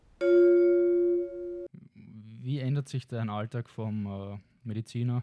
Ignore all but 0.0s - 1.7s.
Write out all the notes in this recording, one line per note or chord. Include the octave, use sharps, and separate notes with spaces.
F4 C#5